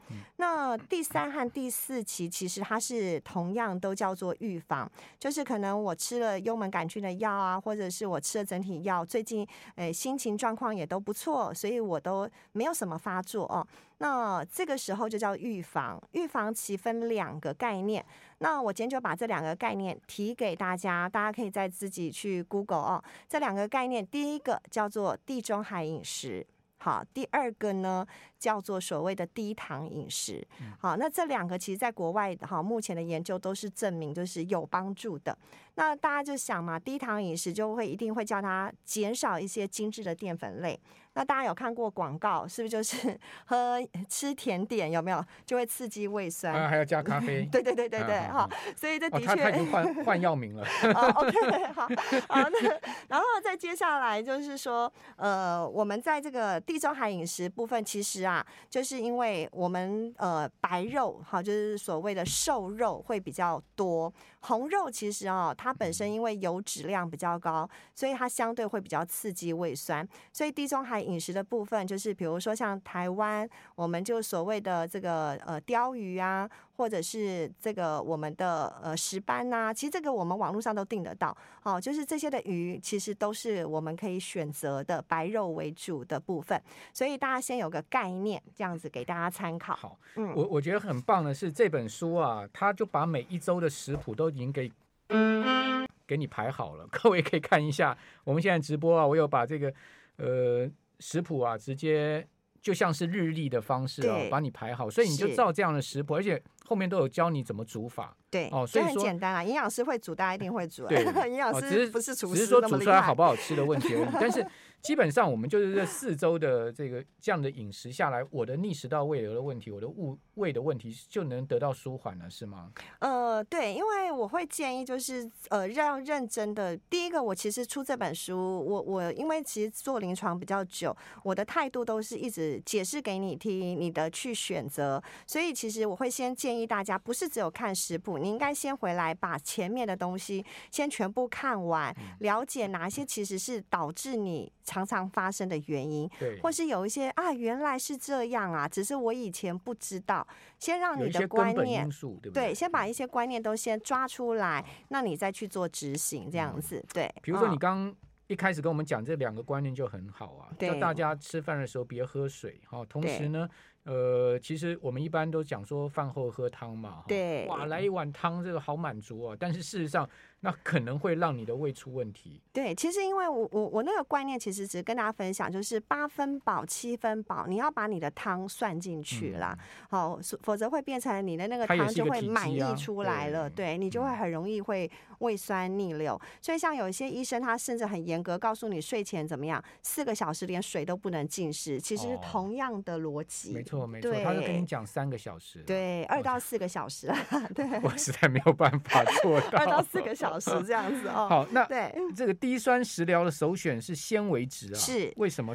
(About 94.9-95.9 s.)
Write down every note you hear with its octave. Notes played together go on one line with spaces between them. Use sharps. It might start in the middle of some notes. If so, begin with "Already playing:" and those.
A3
C4